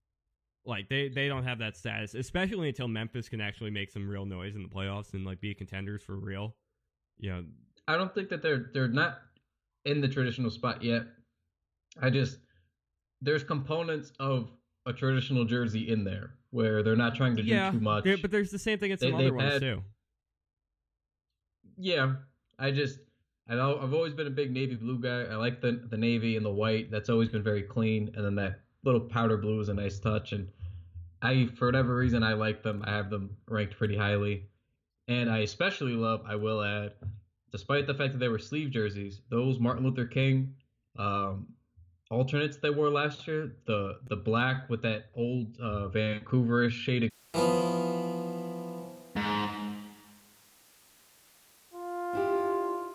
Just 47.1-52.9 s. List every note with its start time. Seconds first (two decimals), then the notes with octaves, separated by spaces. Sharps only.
47.34 E3 F3 B3
49.17 G#2
51.74 F4
52.13 D4 E4 G4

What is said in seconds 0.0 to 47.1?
Like they they don't have that status, especially until Memphis can actually make some real noise in the playoffs and like be contenders for real. You know, I don't think that they're they're not in the traditional spot yet. I just there's components of a traditional jersey in there where they're not trying to do yeah, too much. but there's the same thing at some other they've ones had- too. Yeah, I just I know I've always been a big navy blue guy. I like the the navy and the white. That's always been very clean. And then that little powder blue is a nice touch. And I, for whatever reason, I like them. I have them ranked pretty highly. And I especially love. I will add, despite the fact that they were sleeve jerseys, those Martin Luther King um, alternates they wore last year, the the black with that old uh, Vancouverish shade of